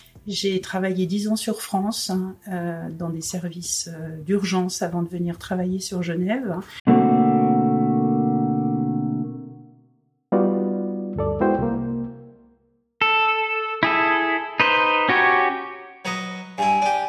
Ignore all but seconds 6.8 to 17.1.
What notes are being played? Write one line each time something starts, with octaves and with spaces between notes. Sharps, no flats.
B2 D3 A3 A#3 C4 F#4
G3 B3 D#4 F4 F#4 D5
D2 G2 A4 D5
G#3 B3 E4 F#4 C5 G5
C2 A#3
A4
E4 G#4 A4
D#4 B4 C5
C#4 F#4 G4 C#5
F#3 B4 D#5
G2 E4 G#5
D4 G4